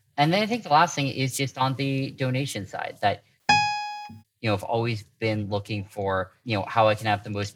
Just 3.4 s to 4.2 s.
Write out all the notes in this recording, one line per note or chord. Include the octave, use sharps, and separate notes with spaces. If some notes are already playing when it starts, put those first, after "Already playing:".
G#5